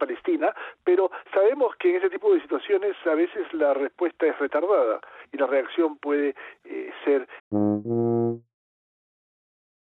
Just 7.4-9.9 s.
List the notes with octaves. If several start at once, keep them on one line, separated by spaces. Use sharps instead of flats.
G#2
A#2